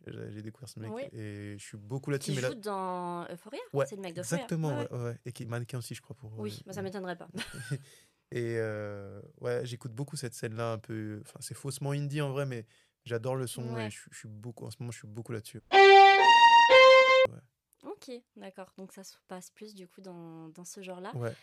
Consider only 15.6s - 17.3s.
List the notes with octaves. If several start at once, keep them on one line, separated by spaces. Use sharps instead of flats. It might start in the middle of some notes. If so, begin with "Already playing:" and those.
G4
A#5
C5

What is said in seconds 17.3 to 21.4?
Ouais. Ok, d'accord. Donc ça se passe plus du coup dans, dans ce genre-là.